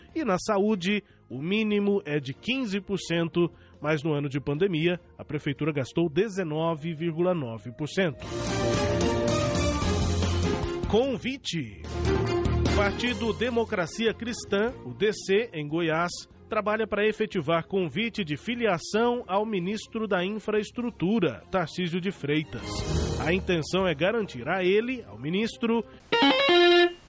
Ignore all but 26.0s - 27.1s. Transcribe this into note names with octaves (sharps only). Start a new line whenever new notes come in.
A#4
C#4
C5
C#5
F4